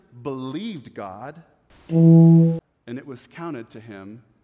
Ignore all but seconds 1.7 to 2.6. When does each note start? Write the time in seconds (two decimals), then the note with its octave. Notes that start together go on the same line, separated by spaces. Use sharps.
1.92 E3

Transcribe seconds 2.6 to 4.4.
and it was counted to him